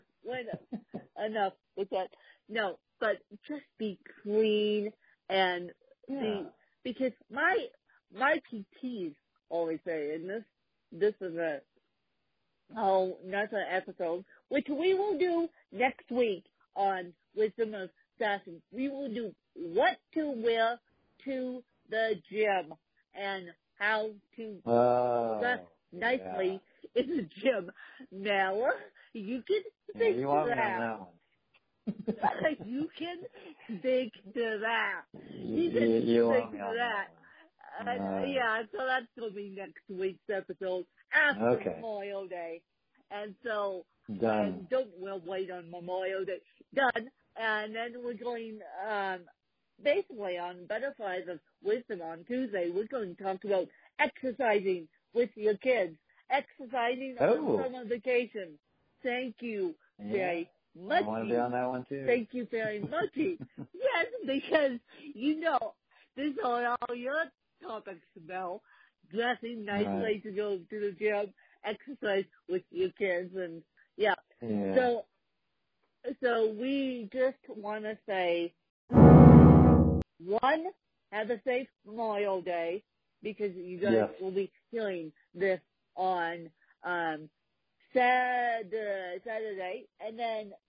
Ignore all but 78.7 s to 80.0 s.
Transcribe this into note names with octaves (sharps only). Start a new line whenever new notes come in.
F#1 D#2 E3 B3